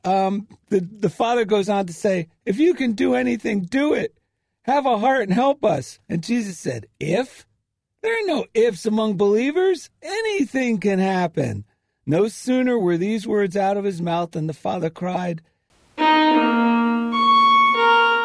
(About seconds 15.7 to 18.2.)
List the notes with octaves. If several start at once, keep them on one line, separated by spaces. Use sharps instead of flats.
D#4
A#3
C#6
A#4